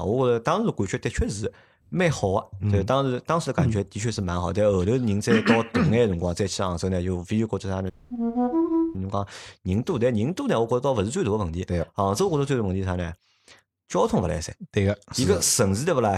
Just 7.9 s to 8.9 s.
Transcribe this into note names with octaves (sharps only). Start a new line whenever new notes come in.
B3
A#3
B3
E4
F4
E4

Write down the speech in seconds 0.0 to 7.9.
我觉着当时感觉的确是蛮好个，就当时当时感觉的确是蛮好。但后头人再到大眼辰光再去杭州呢，就无非就觉着啥呢？